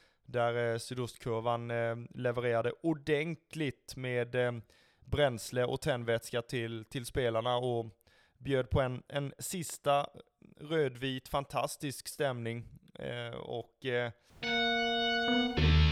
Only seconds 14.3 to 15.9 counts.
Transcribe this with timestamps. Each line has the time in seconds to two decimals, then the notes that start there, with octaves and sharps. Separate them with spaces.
14.44 A#3 F#5
15.28 B3
15.57 D#2 D3 A3